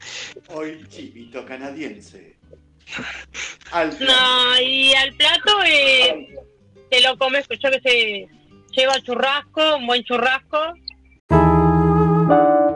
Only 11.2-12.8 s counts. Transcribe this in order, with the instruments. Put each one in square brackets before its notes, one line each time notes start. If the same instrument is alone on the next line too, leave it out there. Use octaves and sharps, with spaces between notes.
[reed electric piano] D#2 [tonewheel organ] E3 [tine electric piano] D#4 E4 A4 [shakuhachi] G#4
[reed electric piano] D4 D5 F#5